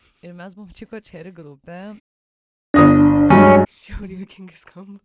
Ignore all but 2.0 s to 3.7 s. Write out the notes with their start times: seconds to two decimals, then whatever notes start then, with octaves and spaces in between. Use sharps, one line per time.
2.74 G1 D4 D#6 A#6
3.30 G2 F#3 G#3 C#4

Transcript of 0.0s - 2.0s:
Ir mes buvom Čiko Cherry grupė.